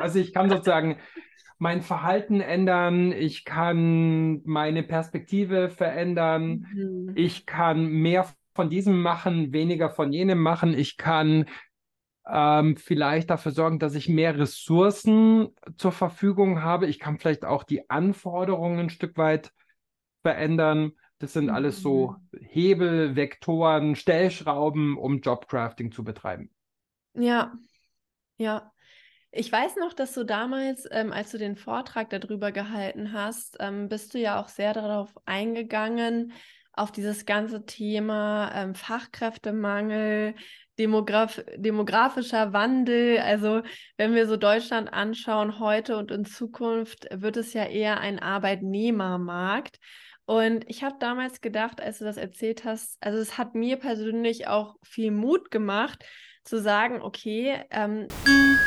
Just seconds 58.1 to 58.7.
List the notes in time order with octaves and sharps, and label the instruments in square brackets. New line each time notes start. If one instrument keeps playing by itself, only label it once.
[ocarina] C#4 [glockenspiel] G#6